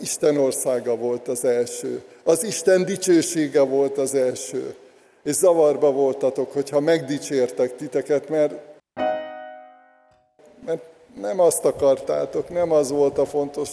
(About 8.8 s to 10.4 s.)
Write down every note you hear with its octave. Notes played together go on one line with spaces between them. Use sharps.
C4 D#4 D#5 F#5